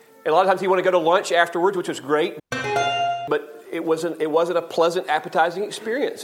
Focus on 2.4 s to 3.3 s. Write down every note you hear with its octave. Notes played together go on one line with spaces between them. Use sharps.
C4
G#4
F5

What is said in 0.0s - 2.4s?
And a lot of times he wanted to go to lunch afterwards, which was great,